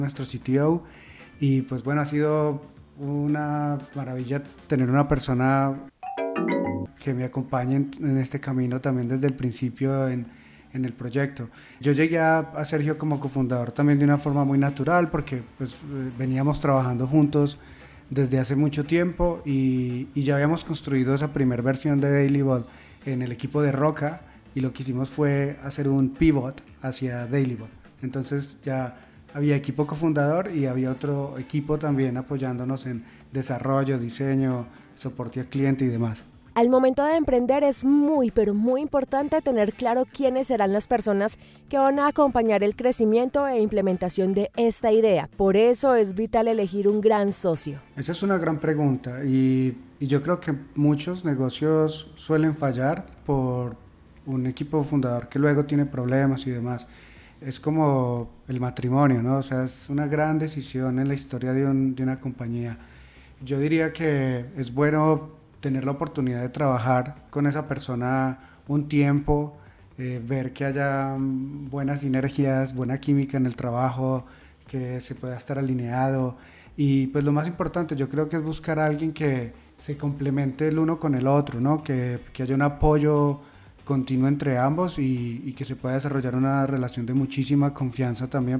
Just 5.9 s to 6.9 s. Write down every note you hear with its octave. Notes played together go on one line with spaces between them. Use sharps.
F#5 G5
C#4 G4 A#4 D5 E5
F3 F#3 A3 A#3 E4 F#4
C4 C#4 G#4 B4 C#5
G2 C4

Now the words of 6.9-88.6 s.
que me acompañe en, este camino también desde el principio en, en el proyecto. Yo llegué a, a, Sergio como cofundador también de una forma muy natural porque pues veníamos trabajando juntos desde hace mucho tiempo y, y ya habíamos construido esa primera versión de DailyBot en el equipo de Roca y lo que hicimos fue hacer un pivot hacia DailyBot. Entonces ya había equipo cofundador y había otro equipo también apoyándonos en desarrollo, diseño, soporte al cliente y demás. Al momento de emprender es muy, pero muy importante tener claro quiénes serán las personas que van a acompañar el crecimiento e implementación de esta idea. Por eso es vital elegir un gran socio. Esa es una gran pregunta y, y yo creo que muchos negocios suelen fallar por un equipo fundador que luego tiene problemas y demás. Es como el matrimonio, ¿no? O sea, es una gran decisión en la historia de, un, de una compañía. Yo diría que es bueno tener la oportunidad de trabajar con esa persona un tiempo, eh, ver que haya buenas sinergias, buena química en el trabajo, que se pueda estar alineado. Y pues lo más importante yo creo que es buscar a alguien que se complemente el uno con el otro, ¿no? que, que haya un apoyo continuo entre ambos y, y que se pueda desarrollar una relación de muchísima confianza también